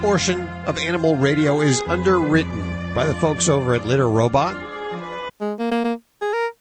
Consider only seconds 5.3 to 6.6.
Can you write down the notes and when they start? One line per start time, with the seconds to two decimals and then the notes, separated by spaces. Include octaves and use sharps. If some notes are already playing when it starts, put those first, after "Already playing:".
5.41 G#3
5.59 A#3
5.71 A#3
5.84 A#3
6.22 G#4
6.33 A#4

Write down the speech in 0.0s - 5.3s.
portion of Animal Radio is underwritten by the folks over at Litter Robot.